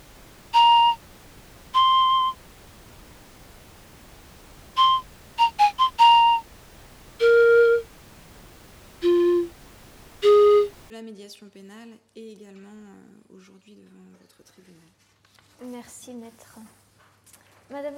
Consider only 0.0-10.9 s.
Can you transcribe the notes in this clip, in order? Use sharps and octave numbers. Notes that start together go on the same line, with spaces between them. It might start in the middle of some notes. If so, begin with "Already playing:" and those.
A#5
C6
C6
A#5
G#5
C6
A#5
A#4
F4
G#4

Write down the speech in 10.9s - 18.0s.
la médiation pénale et également aujourd'hui devant votre tribunal. Merci, maître. Madame